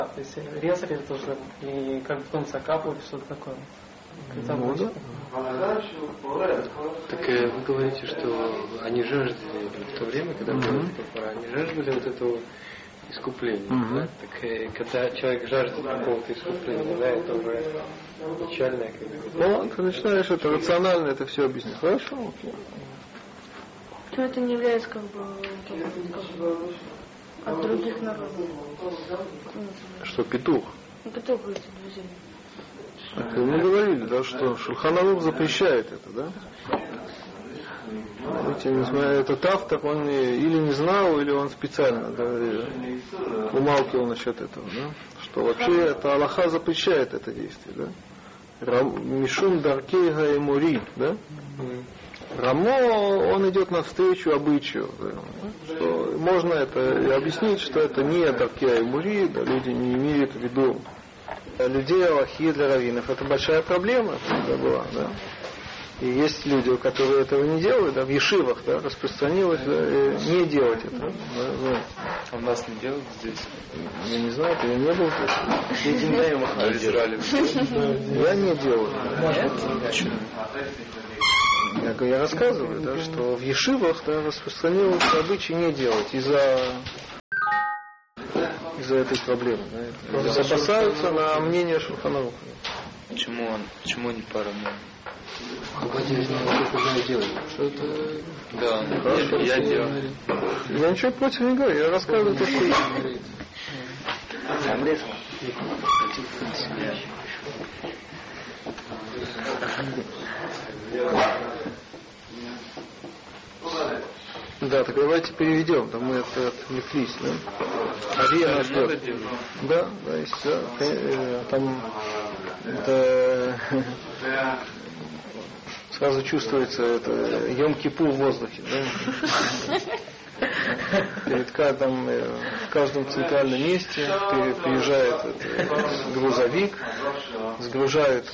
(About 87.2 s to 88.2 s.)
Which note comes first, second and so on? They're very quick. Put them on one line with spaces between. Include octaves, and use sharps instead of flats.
G6 F#6 D#6 G#5 A#6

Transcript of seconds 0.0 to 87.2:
то есть резали это уже и как бы потом закапывали, что-то такое. Это Ну. Так э, вы говорите, что они жаждали в то время, когда эпоха, они жаждали вот этого искупления. Мгм. да? Так э, когда человек жаждет какого-то искупления, да, это уже начальное как Ну, ты начинаешь это рационально это все объяснять. Хорошо, окей. Почему это не является как бы, как бы от других народов? Что петух. Ну, кто будет движение? Так, мы говорили, да, что Шульханарух запрещает это, да? Видите, несмотря этот автор, он или не знал, или он специально да, умалкивал насчет этого, да? что вообще это Аллаха запрещает это действие. Да? Рам- Даркейга и Мури, да? Рамо, он идет навстречу обычаю. да. Что можно это объяснить, что это не Даркея и Мури, да, люди не имеют в виду людей Аллахи для раввинов. Это большая проблема была. Да? И есть люди, которые этого не делают, да, в ешивах да, распространилось да, э, не делать это. Да, ну, А у нас не делают здесь. я не знаю, я не был здесь. А в Израиле. Я не делаю. Я, я рассказываю, да, что в ешивах да, распространился обычай не делать из-за